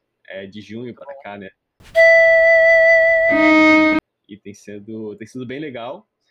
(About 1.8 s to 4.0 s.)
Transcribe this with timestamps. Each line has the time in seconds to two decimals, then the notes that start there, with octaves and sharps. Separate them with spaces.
1.95 E5
3.32 D#4